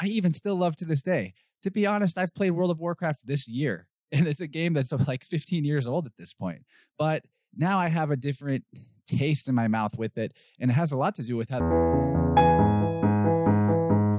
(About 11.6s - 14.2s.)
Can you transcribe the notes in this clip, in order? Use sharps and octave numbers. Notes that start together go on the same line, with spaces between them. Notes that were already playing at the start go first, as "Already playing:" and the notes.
Already playing: E2
E3
C#3
E2
E3 G#5
G#2
E3
G#2
E3
G#2
E3
G#2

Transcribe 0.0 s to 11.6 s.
I even still love to this day to be honest, I've played World of Warcraft this year, and it's a game that's uh, like 15 years old at this point. But now I have a different taste in my mouth with it, and it has a lot to do with how